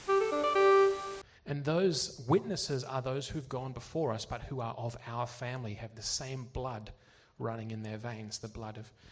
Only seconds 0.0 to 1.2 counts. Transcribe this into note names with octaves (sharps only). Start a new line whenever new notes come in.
G4
A4
D4
D5
G4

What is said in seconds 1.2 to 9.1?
And those witnesses are those who've gone before us, but who are of our family, have the same blood running in their veins, the blood of